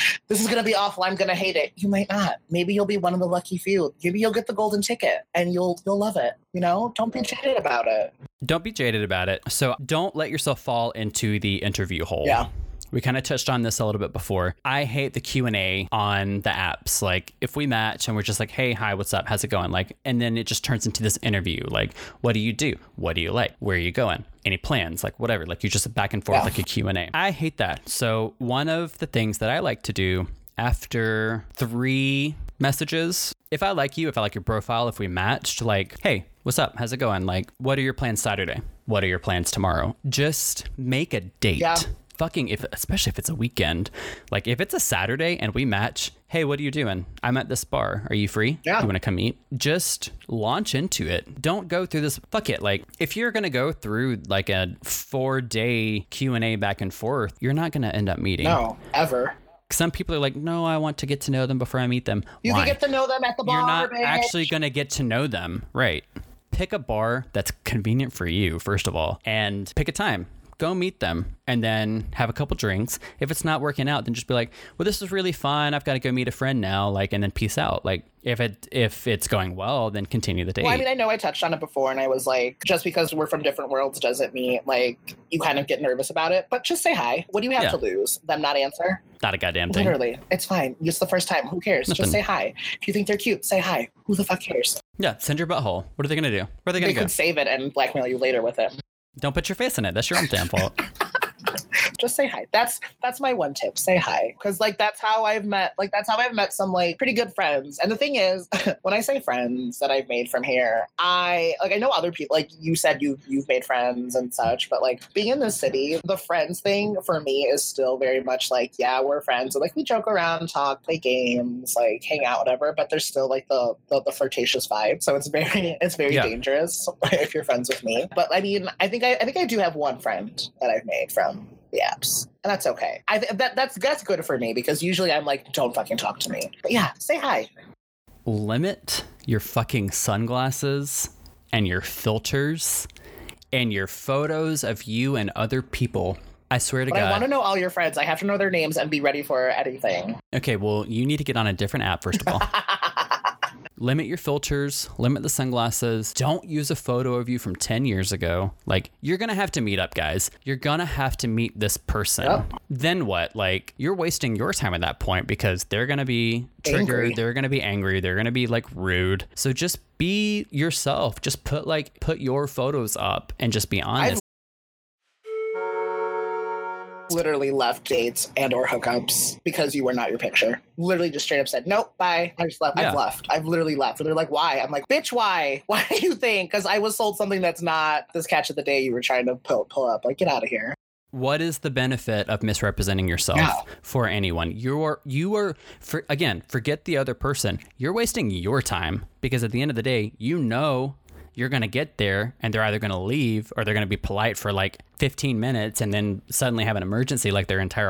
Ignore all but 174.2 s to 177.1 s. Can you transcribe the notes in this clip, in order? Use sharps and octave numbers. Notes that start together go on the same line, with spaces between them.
A4
F#3 A#4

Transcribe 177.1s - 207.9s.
I've literally left dates and or hookups because you were not your picture. Literally just straight up said, nope, bye. I just left. Yeah. I've left. I've literally left. And they're like, why? I'm like, bitch, why? Why do you think? Because I was sold something that's not this catch of the day you were trying to pull, pull up. Like, get out of here. What is the benefit of misrepresenting yourself Yeah. for anyone you're you are for again forget the other person you're wasting your time because at the end of the day you know you're going to get there and they're either going to leave or they're going to be polite for like 15 minutes and then suddenly have an emergency like their entire